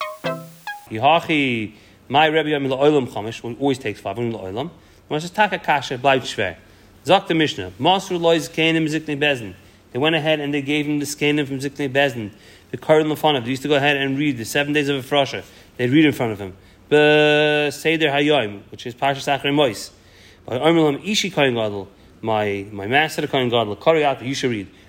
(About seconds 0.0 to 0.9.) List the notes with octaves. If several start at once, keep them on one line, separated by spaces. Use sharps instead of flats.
D#5 C6 C#6
C3 E3 C5 E5 E6
G#5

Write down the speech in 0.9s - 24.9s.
Yihachi, my Rebbe Yamil Oilam chamish always takes five. When Oilam, when just taka kasha bleibt schwer. Zok the Mishnah, Masru lois kenim ziknei bezin. They went ahead and they gave him the skenim from ziknei bezin. The Karin Lefanav. They used to go ahead and read the seven days of a frosha. They'd read in front of him. Seder Hayoim, which is Parshas Achrei Mois. My my master Kohen Gadol, Koriyat, you should read.